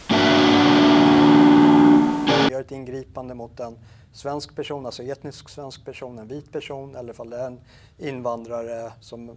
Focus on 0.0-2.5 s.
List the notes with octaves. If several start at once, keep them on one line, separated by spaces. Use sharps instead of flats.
A#3 D4 F#4 A#4 E5
C#4 G#4 A#4 D5